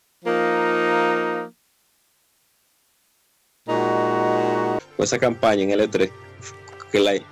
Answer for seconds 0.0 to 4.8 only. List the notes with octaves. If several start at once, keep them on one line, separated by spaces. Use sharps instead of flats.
F3 A#3 D#4
A#2 G#3 D#4 F#4